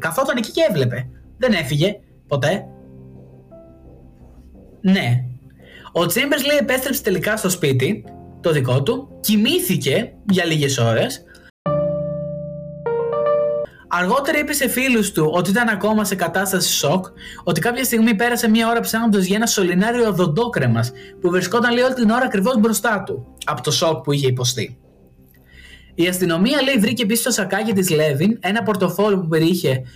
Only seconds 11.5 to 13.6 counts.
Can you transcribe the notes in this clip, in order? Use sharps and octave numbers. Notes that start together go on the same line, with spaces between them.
D#2 D3 F3 D5
A#4
C5
D5
D5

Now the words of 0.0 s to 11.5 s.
Καθόταν εκεί και έβλεπε. Δεν έφυγε ποτέ. Ναι. Ο Τσέμπερς λέει επέστρεψε τελικά στο σπίτι, το δικό του, κοιμήθηκε για λίγες ώρες,